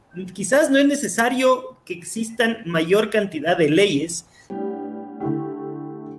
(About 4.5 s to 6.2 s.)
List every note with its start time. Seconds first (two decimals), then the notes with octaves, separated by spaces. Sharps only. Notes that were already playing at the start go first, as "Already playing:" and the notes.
Already playing: A2 G3 B3 D4 G4
5.20 D3 A3 E4 G4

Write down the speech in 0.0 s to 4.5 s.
quizás no es necesario que existan mayor cantidad de leyes,